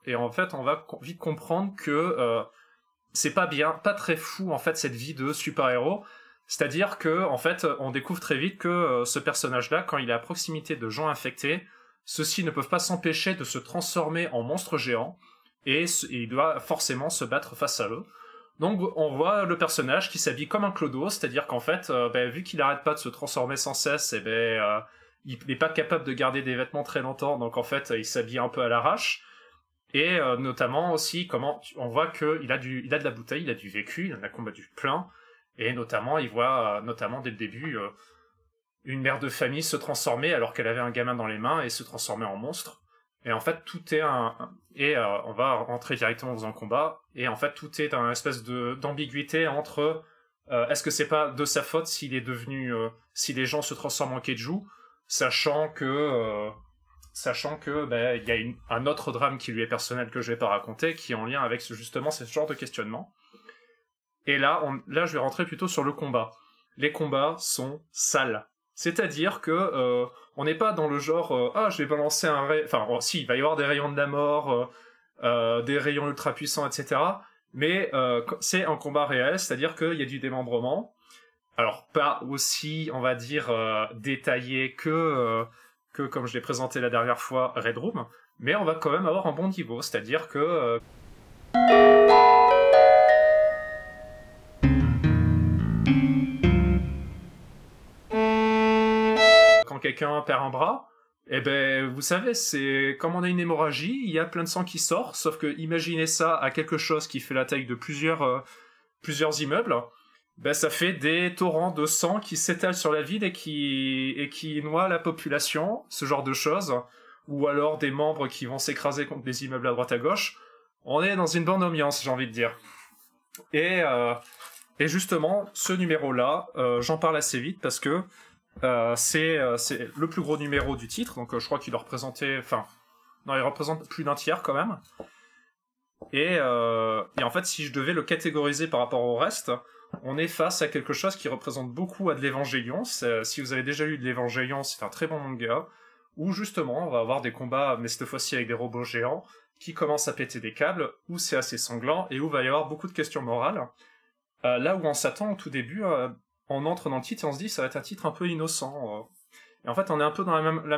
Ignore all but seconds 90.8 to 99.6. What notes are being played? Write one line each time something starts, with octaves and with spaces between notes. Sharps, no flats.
B3 F5 F#5
G#4 A#4 E5
A#4 F#5 A5 B5
A#4 C#5
D#5 F#5
D#5 A#6
C#2 C#3 C4
D#2 A#2
F2 A#2 D#3
A1
D3 C4 C#4
C#2 G2 F3
A3
E5